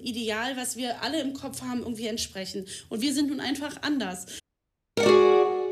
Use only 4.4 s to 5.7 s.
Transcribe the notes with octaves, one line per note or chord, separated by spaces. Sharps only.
F#4 G#4 A#4 D5 F#5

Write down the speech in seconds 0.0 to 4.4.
Ideal, was wir alle im Kopf haben, irgendwie entsprechen. Und wir sind nun einfach anders.